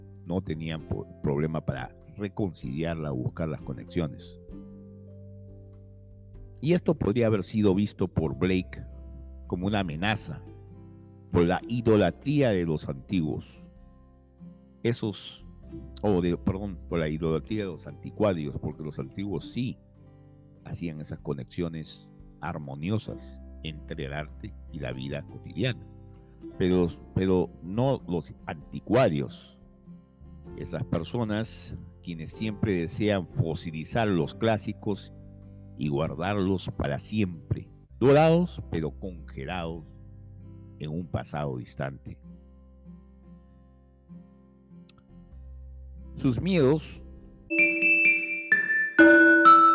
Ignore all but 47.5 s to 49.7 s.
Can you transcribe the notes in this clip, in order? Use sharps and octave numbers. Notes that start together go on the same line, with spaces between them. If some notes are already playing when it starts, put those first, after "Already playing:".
Already playing: E4 D5 E7
D7
E7
D7
A6
E4 D5 F#6
E6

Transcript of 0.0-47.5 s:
no tenían problema para reconciliarla o buscar las conexiones. Y esto podría haber sido visto por Blake como una amenaza por la idolatría de los antiguos. Esos, o de, perdón, por la idolatría de los anticuarios, porque los antiguos sí hacían esas conexiones armoniosas entre el arte y la vida cotidiana pero, pero no los anticuarios, esas personas quienes siempre desean fosilizar los clásicos y guardarlos para siempre, dorados pero congelados en un pasado distante. Sus miedos